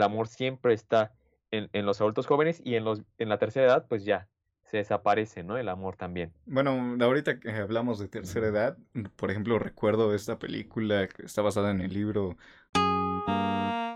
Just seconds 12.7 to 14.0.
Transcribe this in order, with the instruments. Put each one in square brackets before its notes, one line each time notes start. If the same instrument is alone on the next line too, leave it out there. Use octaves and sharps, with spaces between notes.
[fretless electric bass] F#2 [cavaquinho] G#4
[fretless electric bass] G2 [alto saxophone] A#3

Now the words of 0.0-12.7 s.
amor siempre está en, en, los adultos jóvenes y en los, en la tercera edad, pues ya se desaparece, ¿no? El amor también. Bueno, ahorita que hablamos de tercera edad, por ejemplo, recuerdo esta película que está basada en el libro